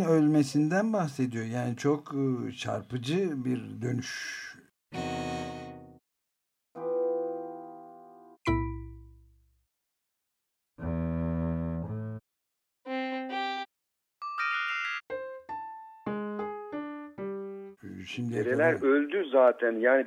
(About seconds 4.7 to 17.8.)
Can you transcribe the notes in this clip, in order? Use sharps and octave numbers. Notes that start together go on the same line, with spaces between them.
E2 C3 D#3 F#4 D#5
E3 B3 F4 G4
B1 A2 E4 B5 B6 D7
E2
A2
C4
G4
D6
D#6 F6 G6 A#6 D7 D#7
F#6 C7 F7
E6 F6 C7 E7 F7
G#6 B6 F7
C5
A5
G#3
G#4
D4
G3